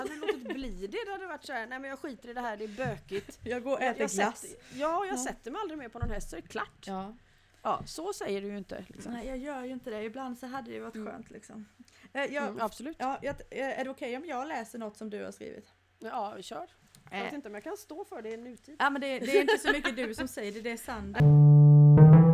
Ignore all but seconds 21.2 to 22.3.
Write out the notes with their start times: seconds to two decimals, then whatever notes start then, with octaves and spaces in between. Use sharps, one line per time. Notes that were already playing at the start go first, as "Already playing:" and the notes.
Already playing: D3
21.97 D#3
22.13 E3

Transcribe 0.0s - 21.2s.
Hade du låtit bli det, då hade det varit såhär, nej men jag skiter i det här, det är bökigt. Jag går och äter glass. ja, jag Ja. sätter mig aldrig mer på någon häst så är det klart. Ja. Ja, så säger du ju inte. Liksom. Nej, jag gör ju inte det. Ibland så hade det ju varit Mm. skönt liksom. Eh, jag, Mm, absolut. ja, jag, eh, är det okej om jag läser något som du har skrivit? Ja, kör. Jag vet Eh, inte om jag kan stå för det i nutid. Ja, men det, det är inte så mycket du som säger det, det är Sander.